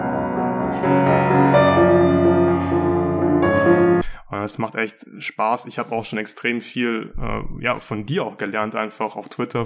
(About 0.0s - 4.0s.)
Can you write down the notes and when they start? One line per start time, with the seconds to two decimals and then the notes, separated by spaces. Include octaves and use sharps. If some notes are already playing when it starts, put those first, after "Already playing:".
Already playing: C#2 B2 F#3 F5
0.13 C#2
0.36 B2 F#3
0.60 C#2
0.83 C#3 F#3
1.06 C#2
1.30 C#3 F#3
1.54 F#2 D5
1.77 F3
2.01 F#2
2.25 F3
2.48 F#2
2.71 D3 F3
2.95 F#2
3.19 D3 F3
3.42 G#2 C#5
3.66 F3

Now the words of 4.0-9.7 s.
Und es macht echt Spaß. Ich habe auch schon extrem viel äh, ja, von dir auch gelernt, einfach auf Twitter,